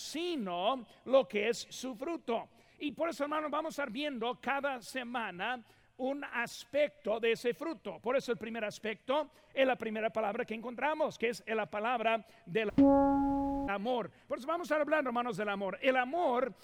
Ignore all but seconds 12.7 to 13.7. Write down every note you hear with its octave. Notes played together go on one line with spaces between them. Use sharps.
C#4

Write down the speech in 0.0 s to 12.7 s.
sino lo que es su fruto. Y por eso, hermanos, vamos a estar viendo cada semana un aspecto de ese fruto. Por eso el primer aspecto es la primera palabra que encontramos, que es la palabra del